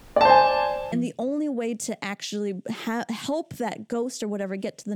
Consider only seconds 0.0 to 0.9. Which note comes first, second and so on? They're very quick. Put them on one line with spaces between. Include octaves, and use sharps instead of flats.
D5 A5 C5 G#5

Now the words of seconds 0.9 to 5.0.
And the only way to actually ha- help that ghost or whatever get to the